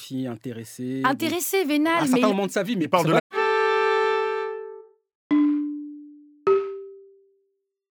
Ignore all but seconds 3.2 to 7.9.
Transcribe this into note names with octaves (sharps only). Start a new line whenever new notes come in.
G4 A4
D4
G4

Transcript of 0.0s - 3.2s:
filles intéressées. intéressé, des- vénal, à mais certains moments de sa vie, mais Il parle de la